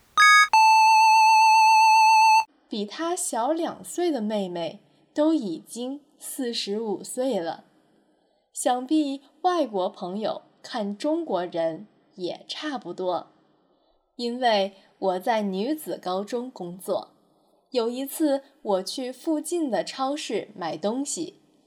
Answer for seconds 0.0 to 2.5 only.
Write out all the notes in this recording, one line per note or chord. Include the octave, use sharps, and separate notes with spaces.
D#6 G#6 C#7
A5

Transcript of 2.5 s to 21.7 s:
比他小两岁的妹妹都已经四十五岁了。想必外国朋友看中国人也差不多，因为我在女子高中工作。有一次我去附近的超市买东西，